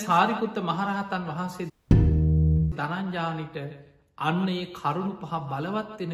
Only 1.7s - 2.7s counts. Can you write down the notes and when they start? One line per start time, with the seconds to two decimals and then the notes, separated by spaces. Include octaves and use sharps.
1.91 D#2